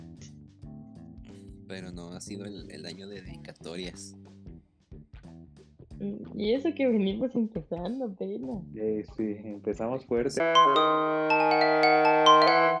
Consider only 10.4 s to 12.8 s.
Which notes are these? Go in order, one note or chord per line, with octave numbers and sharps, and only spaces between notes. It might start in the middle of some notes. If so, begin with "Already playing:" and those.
Already playing: E3
C6
C#3
D#3 D#6
A5
G#5
F#5
E5
F#5
A5
C6
E5
E3 F#5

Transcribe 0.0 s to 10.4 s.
Pero no ha sido el, el año de dedicatorias. Mm, Y eso que venimos empezando apenas. Eh, sí, empezamos fuerte